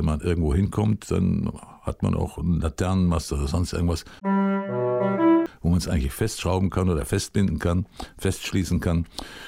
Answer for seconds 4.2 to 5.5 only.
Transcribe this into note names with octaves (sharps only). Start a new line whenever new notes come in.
G3
B2
G3
E4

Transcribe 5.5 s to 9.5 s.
wo man es eigentlich festschrauben kann oder festbinden kann, festschließen kann.